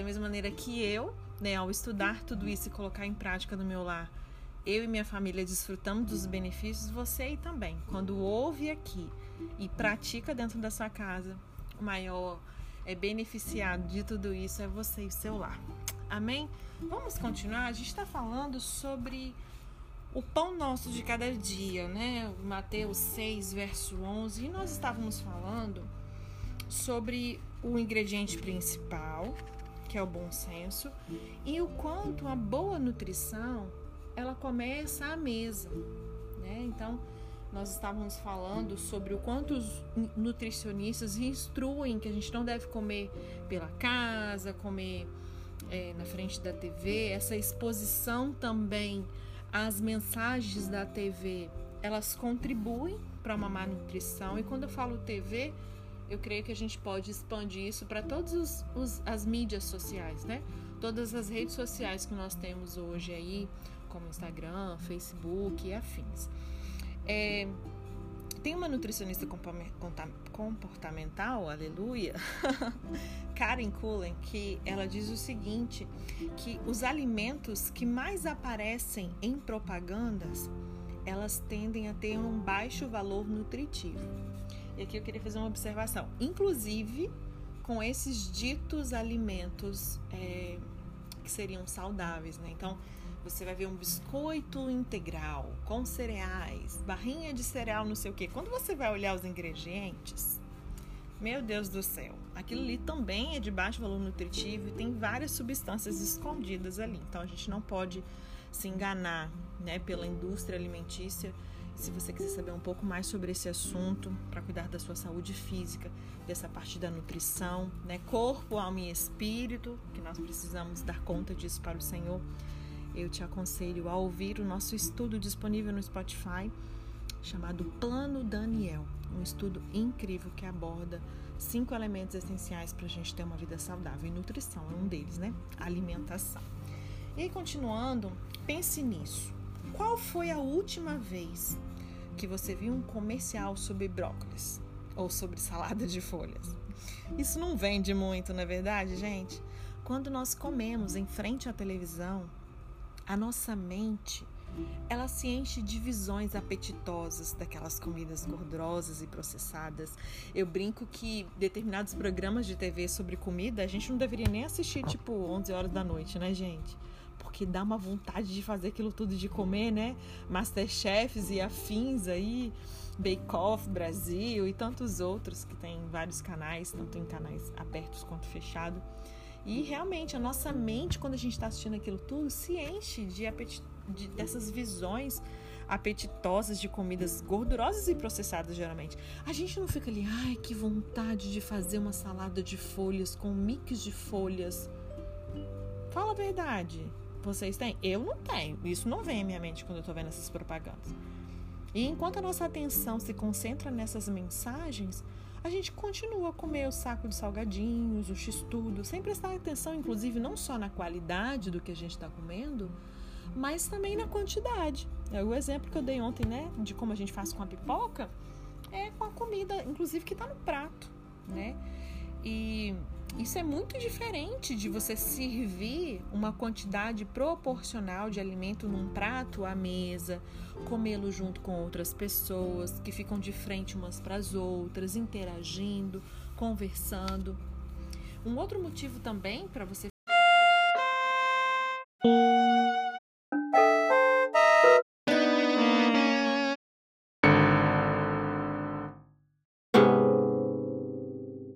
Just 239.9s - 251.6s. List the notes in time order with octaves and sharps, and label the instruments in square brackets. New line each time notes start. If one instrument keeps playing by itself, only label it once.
[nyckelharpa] F5
C5
[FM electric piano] A#3 [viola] F#5
[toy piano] D4
[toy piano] A4 D#5 G5 [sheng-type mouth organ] E5
[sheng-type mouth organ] C5 [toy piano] A5
[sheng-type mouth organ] D#5 E5 A#5
[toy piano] F#4 A#4 B4
[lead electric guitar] B3 [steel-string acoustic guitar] D4 D#4
[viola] A#3
[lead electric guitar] C#4
[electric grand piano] G#1 D3 C#7
[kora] G#2 C3 B3 C#4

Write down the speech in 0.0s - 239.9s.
mesma maneira que eu, né, ao estudar tudo isso e colocar em prática no meu lar, eu e minha família desfrutamos dos benefícios, você também. Quando ouve aqui e pratica dentro da sua casa, o maior é beneficiado de tudo isso é você e o seu lar. Amém? Vamos continuar? A gente está falando sobre o pão nosso de cada dia, né? Mateus 6, verso 11. E nós estávamos falando sobre o ingrediente principal, que é o bom senso, e o quanto a boa nutrição ela começa à mesa, né? Então, nós estávamos falando sobre o quanto os nutricionistas instruem que a gente não deve comer pela casa, comer é, na frente da TV, essa exposição também às mensagens da TV, elas contribuem para uma má nutrição. E quando eu falo TV, eu creio que a gente pode expandir isso para todas as mídias sociais, né? Todas as redes sociais que nós temos hoje aí, como Instagram, Facebook e afins. É, tem uma nutricionista comportamental, aleluia, Karen Cullen, que ela diz o seguinte, que os alimentos que mais aparecem em propagandas, elas tendem a ter um baixo valor nutritivo. E aqui eu queria fazer uma observação. Inclusive, com esses ditos alimentos é, que seriam saudáveis, né? Então, você vai ver um biscoito integral com cereais, barrinha de cereal, não sei o que. Quando você vai olhar os ingredientes, meu Deus do céu, aquilo ali também é de baixo valor nutritivo e tem várias substâncias escondidas ali. Então a gente não pode se enganar, né, pela indústria alimentícia se você quiser saber um pouco mais sobre esse assunto, para cuidar da sua saúde física, dessa parte da nutrição, né? Corpo, alma e espírito, que nós precisamos dar conta disso para o Senhor, eu te aconselho a ouvir o nosso estudo disponível no Spotify, chamado Plano Daniel. Um estudo incrível que aborda cinco elementos essenciais para a gente ter uma vida saudável. E nutrição é um deles, né? Alimentação. E aí, continuando, pense nisso. Qual foi a última vez que você viu um comercial sobre brócolis ou sobre salada de folhas? Isso não vende muito, não é verdade, gente? Quando nós comemos em frente à televisão, a nossa mente ela se enche de visões apetitosas daquelas comidas gordurosas e processadas. Eu brinco que determinados programas de TV sobre comida a gente não deveria nem assistir tipo 11 horas da noite, né, gente? Porque dá uma vontade de fazer aquilo tudo de comer, né? Masterchefs e afins aí, Bake Off Brasil e tantos outros que tem vários canais, tanto em canais abertos quanto fechados. E realmente a nossa mente, quando a gente está assistindo aquilo tudo, se enche de, de dessas visões apetitosas de comidas gordurosas e processadas geralmente. A gente não fica ali, ai, que vontade de fazer uma salada de folhas com mix de folhas. Fala a verdade. Vocês têm? Eu não tenho. Isso não vem à minha mente quando eu estou vendo essas propagandas. E enquanto a nossa atenção se concentra nessas mensagens, a gente continua a comer o saco de salgadinhos, o x-tudo, sem prestar atenção, inclusive, não só na qualidade do que a gente está comendo, mas também na quantidade. É o exemplo que eu dei ontem, né, de como a gente faz com a pipoca, é com a comida, inclusive, que está no prato, né? E isso é muito diferente de você servir uma quantidade proporcional de alimento num prato à mesa, comê-lo junto com outras pessoas que ficam de frente umas para as outras, interagindo, conversando. Um outro motivo também para você